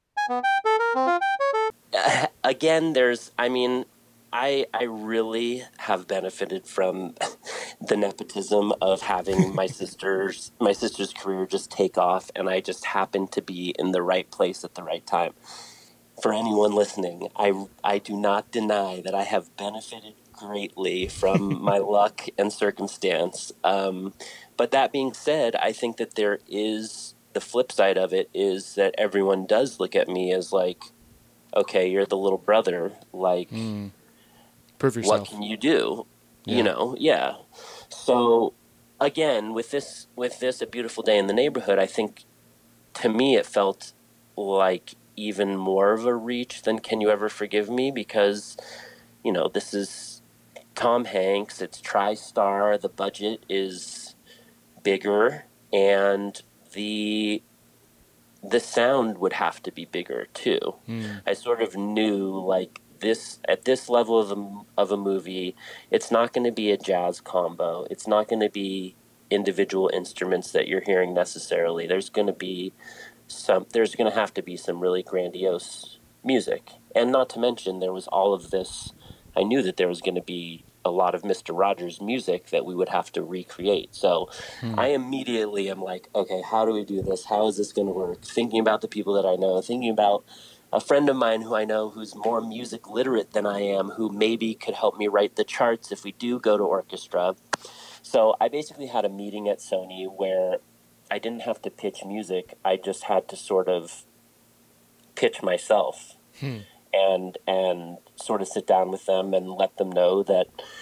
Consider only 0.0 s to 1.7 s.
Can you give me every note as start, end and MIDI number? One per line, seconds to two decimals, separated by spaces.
0.17 0.26 80
0.29 0.39 59
0.44 0.58 79
0.65 0.76 69
0.80 0.93 70
0.95 1.07 60
1.07 1.16 65
1.21 1.35 79
1.40 1.51 73
1.54 1.68 69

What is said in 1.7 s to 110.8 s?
Uh, again, there's, I mean, I I really have benefited from the nepotism of having my sister's my sister's career just take off, and I just happened to be in the right place at the right time. For anyone listening, I I do not deny that I have benefited greatly from my luck and circumstance. Um, but that being said, I think that there is the flip side of it is that everyone does look at me as like, okay, you're the little brother, like. Mm Prove yourself. What can you do? Yeah. You know, yeah. So again, with this with this a beautiful day in the neighborhood, I think to me it felt like even more of a reach than Can You Ever Forgive Me because you know, this is Tom Hanks, it's TriStar, the budget is bigger and the the sound would have to be bigger too. Mm. I sort of knew like this at this level of a, of a movie, it's not going to be a jazz combo. It's not going to be individual instruments that you're hearing necessarily. There's going to be some. There's going to have to be some really grandiose music, and not to mention there was all of this. I knew that there was going to be a lot of Mr. Rogers music that we would have to recreate. So hmm. I immediately am like, okay, how do we do this? How is this going to work? Thinking about the people that I know, thinking about a friend of mine who I know who's more music literate than I am, who maybe could help me write the charts if we do go to orchestra. So I basically had a meeting at Sony where I didn't have to pitch music. I just had to sort of pitch myself hmm. and and sort of sit down with them and let them know that